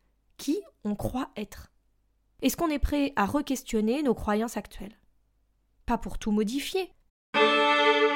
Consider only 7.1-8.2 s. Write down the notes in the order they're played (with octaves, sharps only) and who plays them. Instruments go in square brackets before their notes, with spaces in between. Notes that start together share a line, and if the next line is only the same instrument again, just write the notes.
[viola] D4 A4